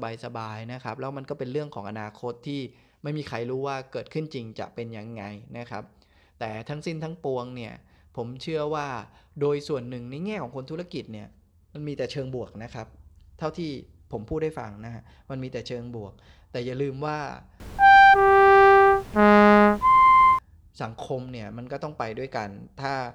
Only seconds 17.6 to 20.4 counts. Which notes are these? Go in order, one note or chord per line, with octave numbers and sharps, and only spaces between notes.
G5
G4
G#3
C6